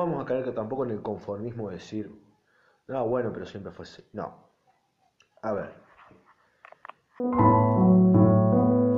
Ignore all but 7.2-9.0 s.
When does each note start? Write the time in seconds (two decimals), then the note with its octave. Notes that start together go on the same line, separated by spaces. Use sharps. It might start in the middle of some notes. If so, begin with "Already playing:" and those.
Already playing: B3
7.33 C6
7.38 A2 A5 B5
7.76 F#3
8.14 A2
8.52 B3